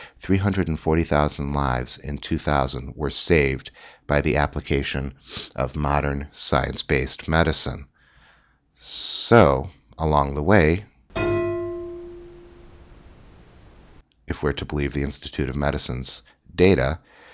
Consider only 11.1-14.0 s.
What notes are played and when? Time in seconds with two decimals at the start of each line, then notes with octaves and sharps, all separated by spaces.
11.16 G1 G#2 F4 E5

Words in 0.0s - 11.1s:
340,000 lives in 2000 were saved by the application of modern science-based medicine. So, along the way,